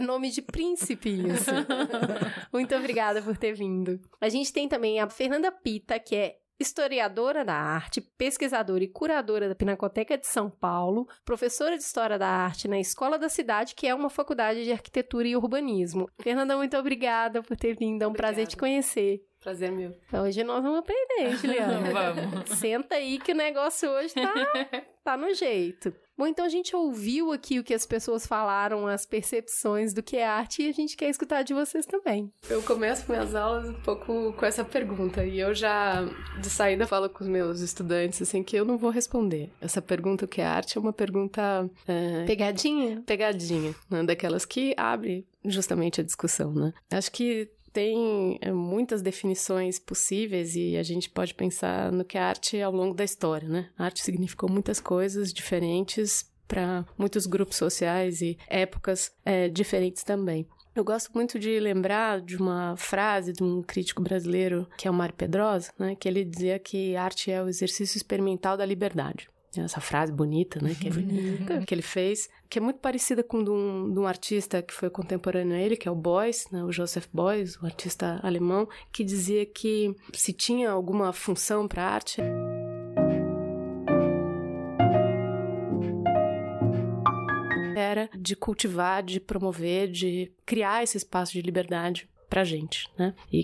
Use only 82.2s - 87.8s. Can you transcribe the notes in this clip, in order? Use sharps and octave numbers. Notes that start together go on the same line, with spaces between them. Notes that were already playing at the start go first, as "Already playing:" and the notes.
Already playing: A#2 F3 D#5
F2 D#3 F#3 D#5
F2 D3 F3 D5
A#2 F#3 F5
D#5
G#2 F3
F5
D#5
A#2 F#3
D6
G#6
A#6
F3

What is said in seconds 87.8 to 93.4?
era de cultivar, de promover, de criar esse espaço de liberdade para gente, né? E